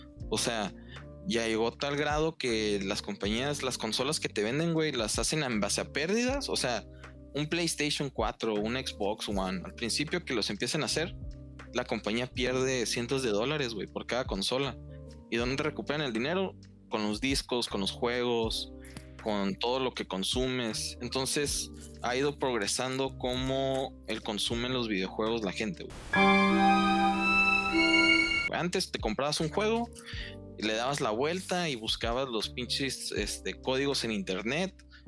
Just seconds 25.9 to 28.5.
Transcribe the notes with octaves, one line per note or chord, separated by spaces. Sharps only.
G3 C6 D6 G#6
E4 G5 D#6
E6
E4 F6 C#7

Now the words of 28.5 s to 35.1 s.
Antes te comprabas un juego y le dabas la vuelta y buscabas los pinches este, códigos en internet